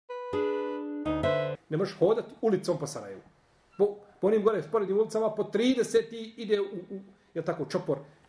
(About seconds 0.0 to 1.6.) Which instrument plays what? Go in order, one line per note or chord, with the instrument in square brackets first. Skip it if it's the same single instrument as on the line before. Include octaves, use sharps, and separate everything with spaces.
[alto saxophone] B4
[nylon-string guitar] D4 G#4
[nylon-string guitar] D2 [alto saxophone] D#4
[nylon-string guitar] D3 B4 C5 [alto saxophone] E5